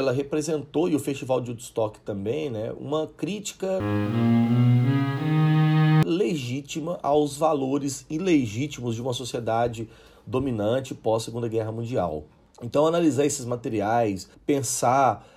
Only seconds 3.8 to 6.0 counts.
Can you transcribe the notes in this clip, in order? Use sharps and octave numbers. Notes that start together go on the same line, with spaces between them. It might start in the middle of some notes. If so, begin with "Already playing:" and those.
Already playing: G#2
A#2
B2
C#3
D#3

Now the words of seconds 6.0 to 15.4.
legítima aos valores ilegítimos de uma sociedade dominante pós Segunda Guerra Mundial. Então analisar esses materiais, pensar